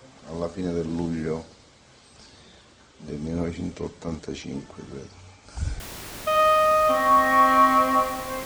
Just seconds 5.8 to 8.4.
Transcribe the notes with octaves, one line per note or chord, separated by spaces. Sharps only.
D#5
C4 D#5 C#6
C5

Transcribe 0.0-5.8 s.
alla fine del luglio del 1985, credo.